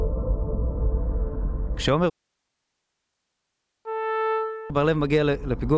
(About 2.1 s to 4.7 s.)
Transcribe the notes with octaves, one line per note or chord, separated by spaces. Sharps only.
A4